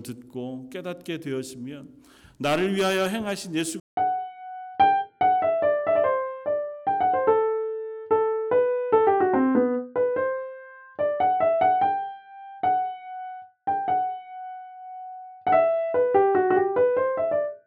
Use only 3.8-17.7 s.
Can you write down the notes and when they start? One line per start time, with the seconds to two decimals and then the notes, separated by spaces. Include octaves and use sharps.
3.97 F#5
4.80 G5
5.21 F#5
5.42 E5
5.62 D5
5.87 E5
5.95 D5
6.04 C5
6.46 D5
6.87 G5
7.00 F#5
7.13 C5
7.27 A4
8.11 A4
8.51 B4
8.92 A4
9.07 G4
9.20 F#4
9.33 C4
9.55 B3
9.96 B4
10.16 C5
10.99 D5
11.20 F#5
11.40 E5
11.61 F#5
11.81 G5
12.63 F#5
13.67 G5
13.88 F#5
15.47 F#5
15.52 E5
15.94 B4
16.14 G4
16.35 F#4
16.50 F#4
16.56 G4
16.76 B4
16.97 C5
17.17 E5
17.31 D5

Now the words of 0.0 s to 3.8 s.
듣고 깨닫게 되었으면 나를 위하여 행하신 예수